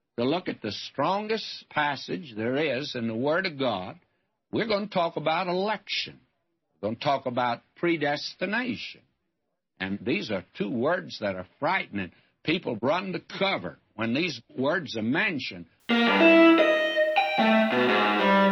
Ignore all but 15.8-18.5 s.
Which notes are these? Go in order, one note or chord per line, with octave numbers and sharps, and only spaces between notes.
A#3
G2
E4
D#5
G5
A3
B2
G#2
G3